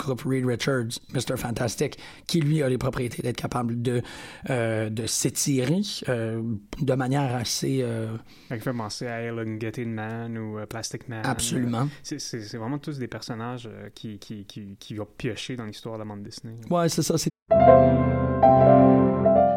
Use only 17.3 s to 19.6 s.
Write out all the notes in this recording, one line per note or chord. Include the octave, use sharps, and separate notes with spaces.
E2 C3 G3 C4 E5
F5
C5 E5
F2 C3 G3 C4 E5 G5
E5
D5 F5
E5
D5 F5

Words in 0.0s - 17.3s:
groupe, Reed Richards, Mr. Fantastic, qui lui a les propriétés d'être capable de, euh, de s'étirer euh, de manière assez... Euh, Il fait penser à Elongated Man ou euh, Plastic Man. Absolument. C'est- C'est vraiment tous des personnages euh, qui, qui, qui, qui vont piocher dans l'histoire de la bande Disney. Ouais, c'est ça, c'est